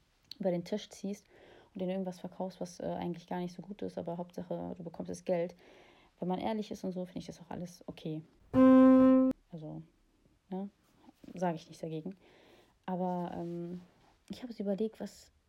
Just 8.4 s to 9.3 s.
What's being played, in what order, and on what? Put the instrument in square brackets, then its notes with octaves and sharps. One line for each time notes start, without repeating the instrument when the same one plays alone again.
[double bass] C4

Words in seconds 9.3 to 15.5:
Also, ne, sage ich nichts dagegen. Aber ähm, ich habe es überlegt, was,